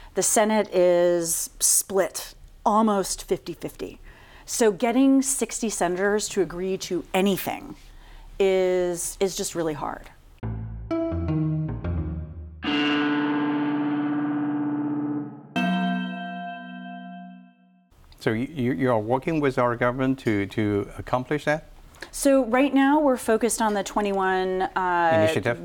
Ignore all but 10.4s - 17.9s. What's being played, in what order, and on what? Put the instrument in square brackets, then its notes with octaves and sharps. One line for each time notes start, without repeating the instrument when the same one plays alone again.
[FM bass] A1
E4
F2
D#3
A#1
F2
D#2
[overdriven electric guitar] C2 D3
[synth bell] F#3 B3 F5 G6 E7 G7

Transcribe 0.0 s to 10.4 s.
the Senate is split almost 50 50. So getting 60 senators to agree to anything is, is just really hard.